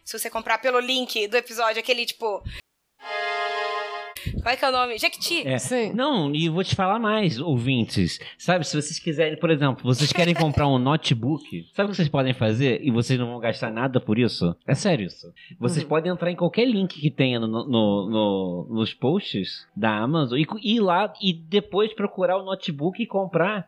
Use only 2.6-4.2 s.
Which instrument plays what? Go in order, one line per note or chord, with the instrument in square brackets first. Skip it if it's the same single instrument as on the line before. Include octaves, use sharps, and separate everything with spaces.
[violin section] G#4 A4 D#5 F5 C6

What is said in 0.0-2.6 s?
Se você comprar pelo link do episódio, aquele, tipo,